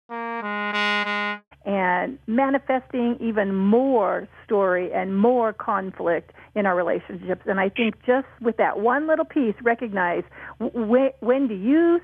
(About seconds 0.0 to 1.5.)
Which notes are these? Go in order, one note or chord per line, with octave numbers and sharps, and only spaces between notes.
A#3
G#3
G#3
G#3